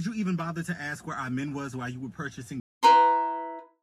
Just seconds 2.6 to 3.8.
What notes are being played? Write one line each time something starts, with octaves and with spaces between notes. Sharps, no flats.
E4 B4 A#5 C6